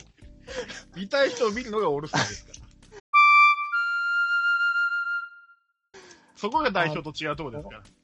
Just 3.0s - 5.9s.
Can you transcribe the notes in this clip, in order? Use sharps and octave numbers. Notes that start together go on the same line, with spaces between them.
D6
F6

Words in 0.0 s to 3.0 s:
見たい人を見るのがオールスターですから。